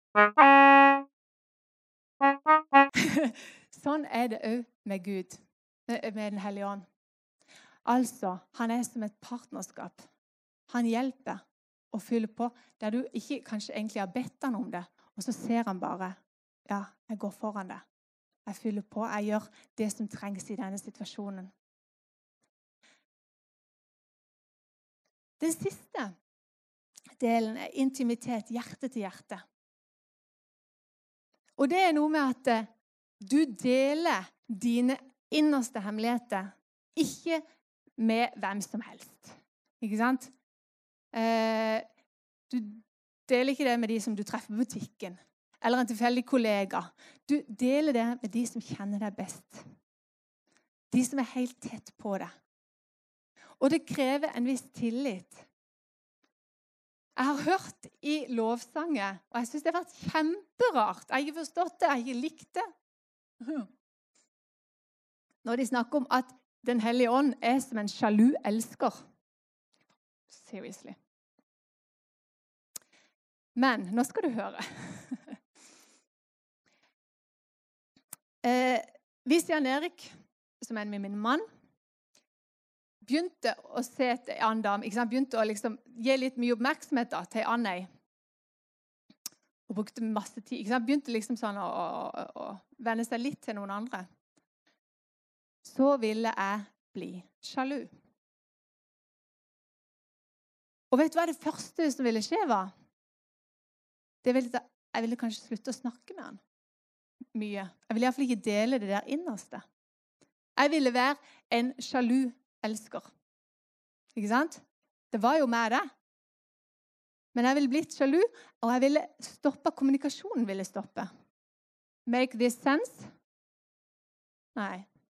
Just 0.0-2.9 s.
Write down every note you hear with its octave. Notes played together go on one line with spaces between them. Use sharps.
G#3
D#4
C#4
C#4
D#4
C#4